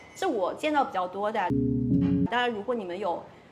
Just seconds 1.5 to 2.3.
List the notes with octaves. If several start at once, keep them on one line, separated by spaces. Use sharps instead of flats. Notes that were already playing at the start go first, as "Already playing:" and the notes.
Already playing: C#2 B2 G#3 C#4
F#2 C#3 F3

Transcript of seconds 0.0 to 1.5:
是我见到比较多的。